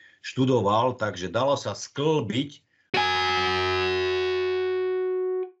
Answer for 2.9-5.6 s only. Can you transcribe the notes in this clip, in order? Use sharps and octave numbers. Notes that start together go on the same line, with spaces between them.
F#4 G#5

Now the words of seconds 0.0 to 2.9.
študoval, takže dalo sa sklbiť